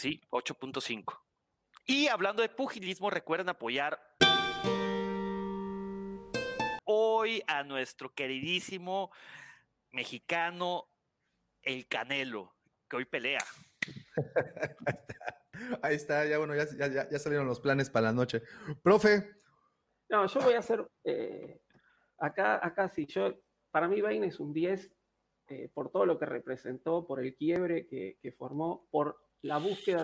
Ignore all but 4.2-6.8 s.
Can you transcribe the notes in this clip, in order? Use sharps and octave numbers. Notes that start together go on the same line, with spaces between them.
G5 D6
G3 A#4
C5
A5